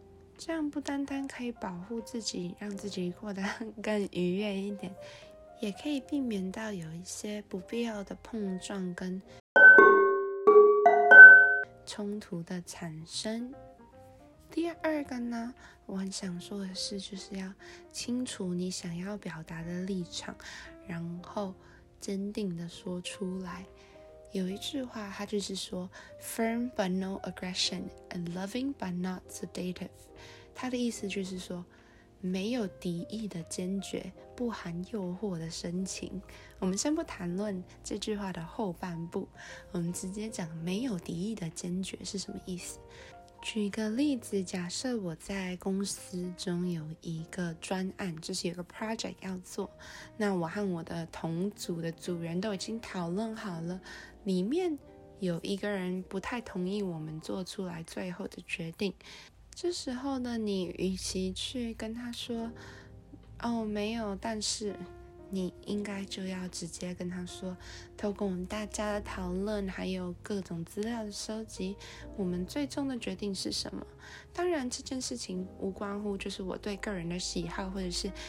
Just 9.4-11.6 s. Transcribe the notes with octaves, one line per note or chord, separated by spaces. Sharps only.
C#5
G4
G#4
F5
C#5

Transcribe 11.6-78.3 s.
冲突的产生。第二个呢，我很想说的是，就是要清楚你想要表达的立场，然后坚定的说出来。有一句话，它就是说，firm but no aggression and loving but not sedative。它的意思就是说。没有敌意的坚决，不含诱惑的深情。我们先不谈论这句话的后半部，我们直接讲没有敌意的坚决是什么意思。举一个例子，假设我在公司中有一个专案，就是有个 project 要做，那我和我的同组的组员都已经讨论好了，里面有一个人不太同意我们做出来最后的决定。这时候呢，你与其去跟他说“哦，没有”，但是你应该就要直接跟他说：“透过我们大家的讨论，还有各种资料的收集，我们最终的决定是什么？”当然，这件事情无关乎就是我对个人的喜好，或者是